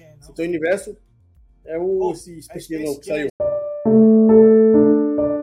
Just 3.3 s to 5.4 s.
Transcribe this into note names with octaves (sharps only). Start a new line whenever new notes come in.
D5
A3
A4
D4
D5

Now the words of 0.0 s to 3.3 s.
você tem o universo. É o Oh, esse É Space Jam novo que saiu.